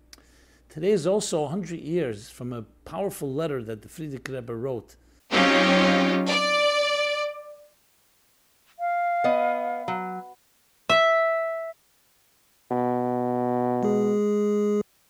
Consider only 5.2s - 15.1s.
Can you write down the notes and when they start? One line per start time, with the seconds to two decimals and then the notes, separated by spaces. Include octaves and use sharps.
5.32 F#3 C4 C#4 D#4 F4 G4
6.29 D5
8.79 F5
9.24 B3 D#5
9.88 F#3
10.89 E5
12.71 B2
13.83 G#3 G#4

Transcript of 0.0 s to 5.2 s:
Today is also 100 years from a powerful letter that the Frierdiker Rebbe wrote